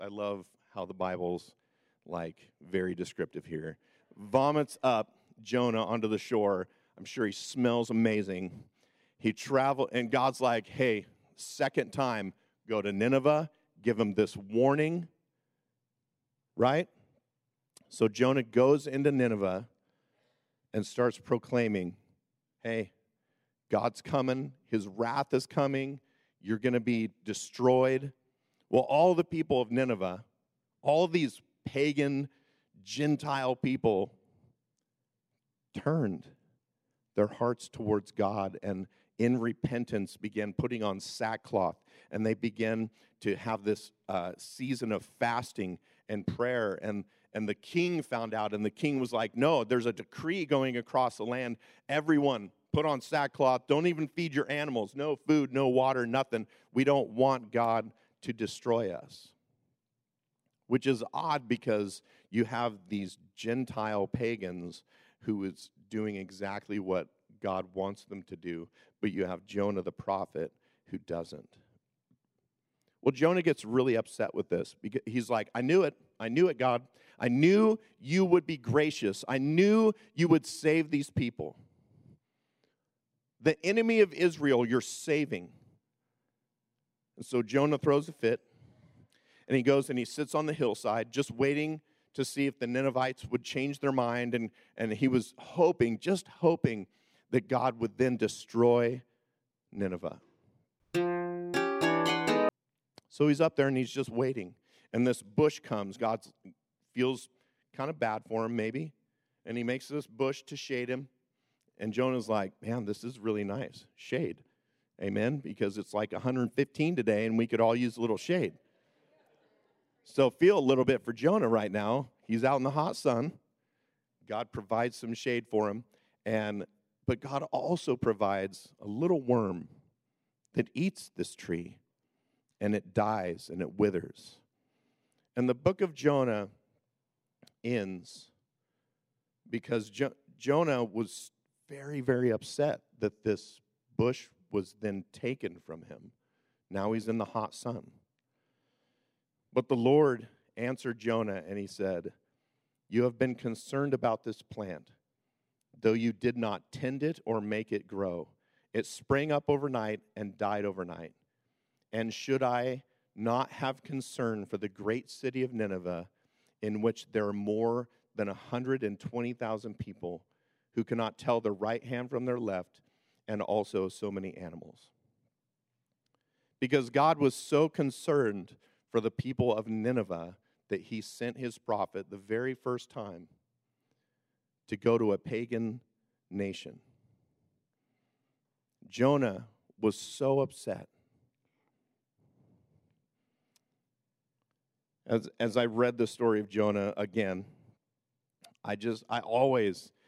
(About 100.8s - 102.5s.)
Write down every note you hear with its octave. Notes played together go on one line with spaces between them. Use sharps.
F3
C#4 G4
E3 D4 C#5
B4 F#5 B5 C6
G#3 B3 D#4 A4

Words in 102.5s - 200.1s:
So he's up there and he's just waiting. And this bush comes. God feels kind of bad for him, maybe. And he makes this bush to shade him. And Jonah's like, man, this is really nice. Shade. Amen. Because it's like 115 today and we could all use a little shade. So feel a little bit for Jonah right now. He's out in the hot sun. God provides some shade for him. And but God also provides a little worm that eats this tree and it dies and it withers. And the book of Jonah ends because jo- Jonah was very, very upset that this bush was then taken from him. Now he's in the hot sun. But the Lord answered Jonah and he said, You have been concerned about this plant though you did not tend it or make it grow. It sprang up overnight and died overnight. And should I not have concern for the great city of Nineveh, in which there are more than 120,000 people who cannot tell their right hand from their left, and also so many animals? Because God was so concerned for the people of Nineveh that he sent his prophet the very first time to go to a pagan nation. Jonah was so upset. As, as I read the story of Jonah again, I just, I always